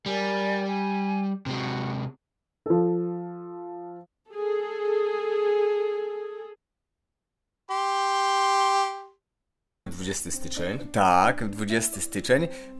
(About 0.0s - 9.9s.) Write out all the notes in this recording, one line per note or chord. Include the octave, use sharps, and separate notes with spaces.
G3 A#4 D5 G#5
G#5
C3 G#3 F#4
F3 A4
G#4 A4
G4 C6